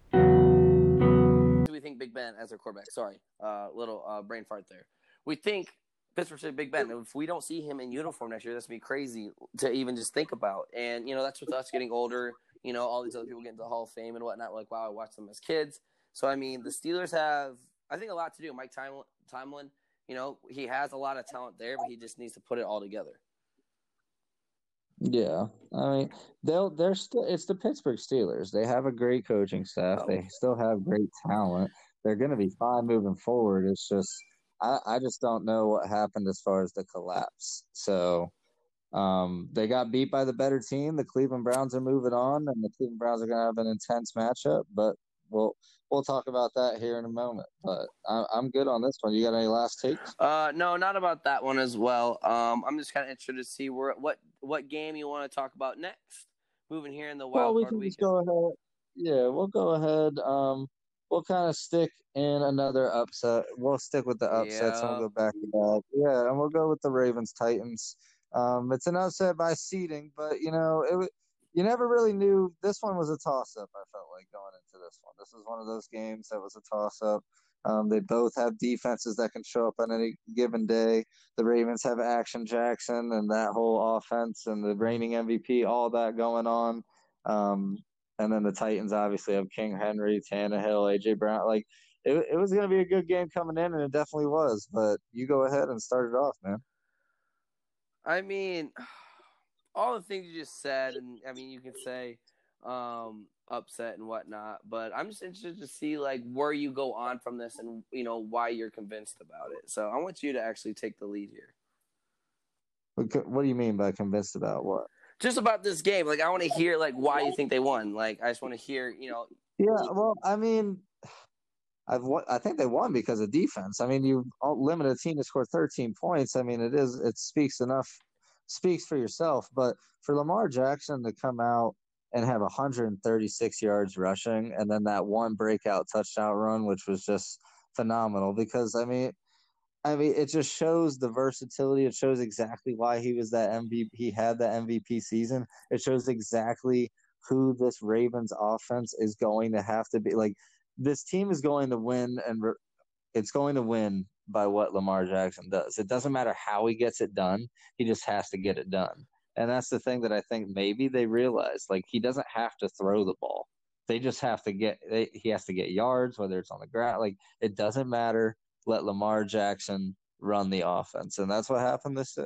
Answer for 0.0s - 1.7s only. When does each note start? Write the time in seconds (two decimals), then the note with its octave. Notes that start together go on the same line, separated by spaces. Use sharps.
0.13 E2 C#3 F#3 B3 F#4
0.99 E2 C#3 F#3 B3